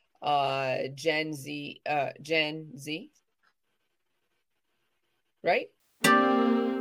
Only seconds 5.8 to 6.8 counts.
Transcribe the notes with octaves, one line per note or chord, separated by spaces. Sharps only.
A#3 C4 G4 D5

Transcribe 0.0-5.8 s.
uh, Gen Z, uh, Gen Z, right?